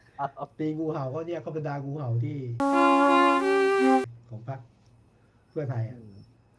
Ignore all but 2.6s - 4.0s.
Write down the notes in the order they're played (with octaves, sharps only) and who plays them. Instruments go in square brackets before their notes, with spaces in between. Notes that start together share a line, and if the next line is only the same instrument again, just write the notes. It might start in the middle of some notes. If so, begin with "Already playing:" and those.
Already playing: [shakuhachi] C#4
[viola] F4
F4
G4
[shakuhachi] C4